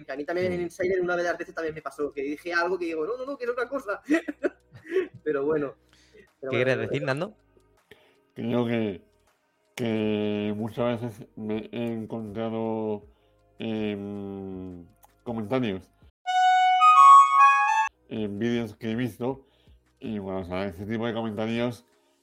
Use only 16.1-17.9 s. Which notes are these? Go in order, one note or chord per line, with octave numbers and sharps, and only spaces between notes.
F#5
D#6
C#6
G#5
A5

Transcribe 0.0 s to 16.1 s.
Que a mí también en Mm. Insider una de las veces también me pasó. Que dije algo que digo, no, no, no, que es otra cosa. pero bueno. Pero ¿Qué bueno, quieres decir, Nando? Creo que, que muchas veces me he encontrado comentarios